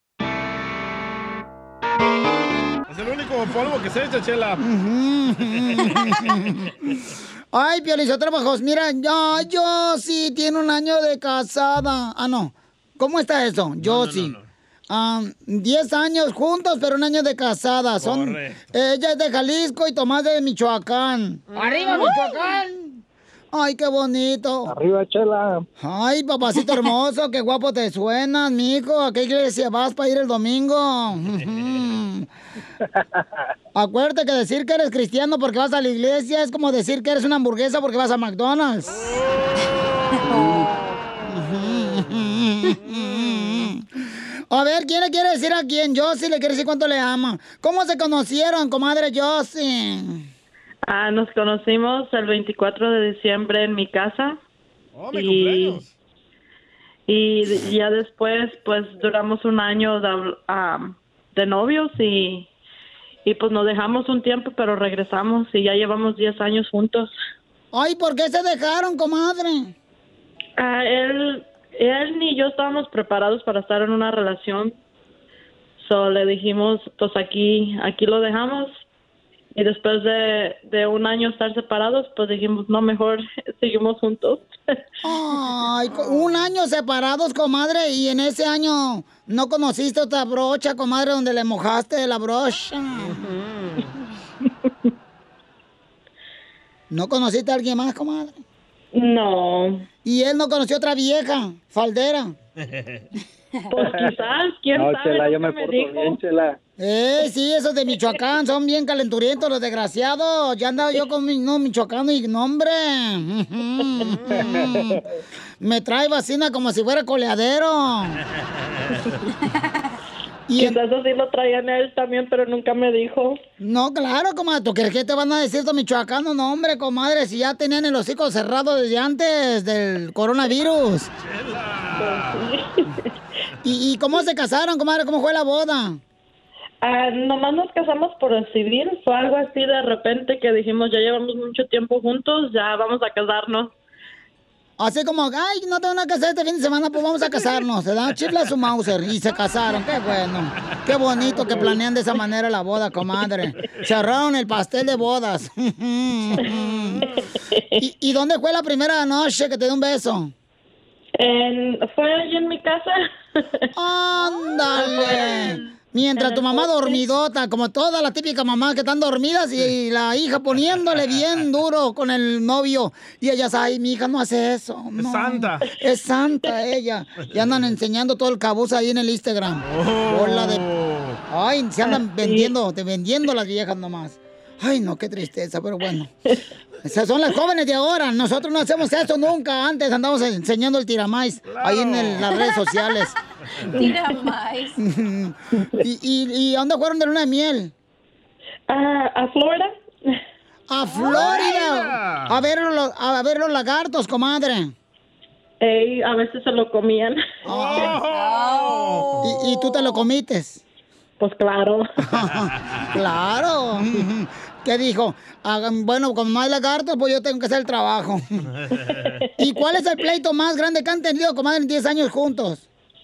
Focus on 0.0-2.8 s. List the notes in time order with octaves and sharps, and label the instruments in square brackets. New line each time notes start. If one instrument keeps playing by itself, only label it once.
[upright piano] C2 [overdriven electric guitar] G3 A3
[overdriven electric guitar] A#3 D4 [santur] A#4
[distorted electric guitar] A#3 [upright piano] G#4 B4 C#6 [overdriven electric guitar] C5 [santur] D5 E5 B5
[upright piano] D#3 [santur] B3 G#4 [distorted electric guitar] D4 D5
[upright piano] D2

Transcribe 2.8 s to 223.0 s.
Es el único polvo que se echa, Chela. Ay, Piolizotero Bajos, mira, yo, yo sí tiene un año de casada. Ah, no. ¿Cómo está eso? Yo sí. Ah, Diez años juntos, pero un año de casada. Son, Correcto. ella es de Jalisco y Tomás de Michoacán. ¡Arriba, Michoacán! Ay, qué bonito. Arriba, chela. Ay, papacito hermoso, qué guapo te suenas, mijo. ¿A qué iglesia vas para ir el domingo? Acuérdate que decir que eres cristiano porque vas a la iglesia es como decir que eres una hamburguesa porque vas a McDonald's. A ver, ¿quién le quiere decir a quién? Josie le quiere decir cuánto le ama. ¿Cómo se conocieron, comadre Josie? Ah, nos conocimos el 24 de diciembre en mi casa. Oh, mi y, cumpleaños. y ya después, pues duramos un año de, de novios y, y pues nos dejamos un tiempo, pero regresamos y ya llevamos 10 años juntos. Ay, ¿por qué se dejaron, comadre? Ah, él, él ni yo estábamos preparados para estar en una relación. So le dijimos, pues aquí, aquí lo dejamos. Y después de, de un año estar separados, pues dijimos, no, mejor seguimos juntos. Ay, un año separados, comadre, y en ese año no conociste otra brocha, comadre, donde le mojaste la brocha. ¿No conociste a alguien más, comadre? No. ¿Y él no conoció otra vieja, faldera? Pues quizás, quién No, sabe. chela, yo me me porto dijo. bien, chela. Eh, sí, esos de Michoacán son bien calenturientos, los desgraciados. Ya andaba yo con mi no, michoacano y nombre. Me trae vacina como si fuera coleadero. Y Quizás así lo traían a él también, pero nunca me dijo. No, claro, comadre. ¿Tú crees que te van a decir estos michoacanos? No, hombre, comadre, si ya tenían el hocico cerrado desde antes del coronavirus. ¿Y, y cómo se casaron, comadre? ¿Cómo fue la boda? Ah, nomás nos casamos por el civil, fue algo así de repente que dijimos, ya llevamos mucho tiempo juntos, ya vamos a casarnos. Así como, ay, no tengo nada que hacer este fin de semana, pues vamos a casarnos. Se dan chifla a su Mauser y se casaron. Qué bueno. Qué bonito que planean de esa manera la boda, comadre. Cerraron el pastel de bodas. ¿Y, y dónde fue la primera noche que te dio un beso? En- fue allí en mi casa. ¡Ándale! Mientras tu mamá dormidota, como toda la típica mamá que están dormidas y la hija poniéndole bien duro con el novio. Y ellas, ay, mi hija no hace eso. no. santa. Es santa ella. Y andan enseñando todo el cabuz ahí en el Instagram. Hola de... Ay, se andan vendiendo, te vendiendo las viejas nomás. Ay, no, qué tristeza, pero bueno. Esas son las jóvenes de ahora. Nosotros no hacemos eso nunca. Antes andamos enseñando el tiramais ahí en el- las redes sociales. Tiramais. ¿Y, y, y a dónde fueron de luna de miel? a Florida. A Florida. A ver, los, a ver los lagartos, comadre. Ey, a veces se lo comían. ¿Y, y tú te lo comites? Pues claro. claro. ¿Qué dijo? Bueno, como no hay lagartos, pues yo tengo que hacer el trabajo. ¿Y cuál es el pleito más grande que han tenido, comadre, en 10 años juntos?